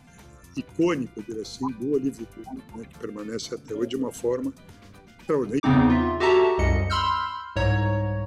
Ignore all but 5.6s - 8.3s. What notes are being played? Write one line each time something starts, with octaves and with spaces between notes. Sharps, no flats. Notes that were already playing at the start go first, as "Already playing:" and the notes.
E2 C#3 B3 C4 D#4 D6
F4 E5
F#4 G4 A4 E5 A5 A#5
C2 F#2 D#5 C#7
B5 C6 E6 F6 G6
C2 G#2 C#5 A#5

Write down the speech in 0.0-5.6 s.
icônico, dizer assim, do Olívio Dutra, né, que permanece até hoje de uma forma extraordinária.